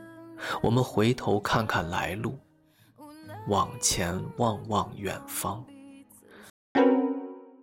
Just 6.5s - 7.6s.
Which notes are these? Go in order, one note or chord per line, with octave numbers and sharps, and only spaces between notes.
C4 C#4 F#4 A#4 B4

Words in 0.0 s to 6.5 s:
我们回头看看来路。往前望望远方，